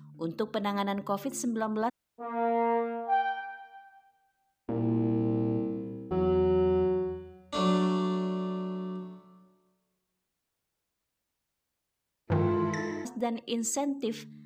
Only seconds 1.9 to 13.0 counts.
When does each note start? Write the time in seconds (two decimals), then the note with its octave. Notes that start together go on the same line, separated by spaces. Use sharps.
2.21 A#3
3.08 G5
4.69 C2 A#2
6.11 E2 F#3
7.53 F#3 A3 D4
12.30 G2 D#3 G#3 E4 F4 A4
12.74 D#4 A6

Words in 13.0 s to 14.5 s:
dan insentif